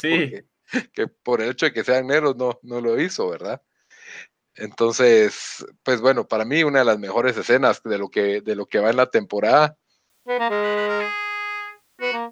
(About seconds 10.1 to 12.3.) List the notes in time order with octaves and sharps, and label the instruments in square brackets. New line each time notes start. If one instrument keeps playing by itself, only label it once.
[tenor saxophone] B3
A#3
[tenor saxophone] G#3 [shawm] A#4
[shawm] B4
B4
A#4
G#4
[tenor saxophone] B3 [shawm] F#4
[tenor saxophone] A#3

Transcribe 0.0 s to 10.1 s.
Sí. que por el hecho de que sean negros no, no lo hizo, ¿verdad? Entonces, pues bueno, para mí una de las mejores escenas de lo que, de lo que va en la temporada